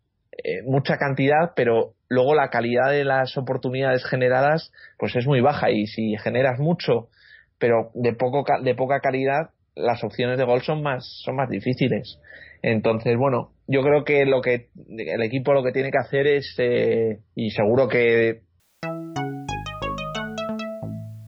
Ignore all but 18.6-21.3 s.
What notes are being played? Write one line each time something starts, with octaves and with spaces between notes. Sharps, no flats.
E3 E5
C#3 F#5
G#1 G#5
D#5
G#1 C#5
D#5
A3 F#5
E5
A3
E5
A1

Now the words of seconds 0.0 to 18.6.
eh, mucha cantidad pero luego la calidad de las oportunidades generadas pues es muy baja y si generas mucho pero de poco de poca calidad las opciones de gol son más, son más difíciles. Entonces, bueno, yo creo que lo que el equipo lo que tiene que hacer es, eh, y seguro que